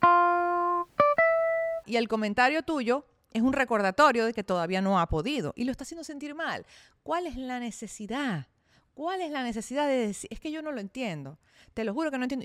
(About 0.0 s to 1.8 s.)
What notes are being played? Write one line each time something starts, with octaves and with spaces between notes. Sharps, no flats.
F4
D5
E5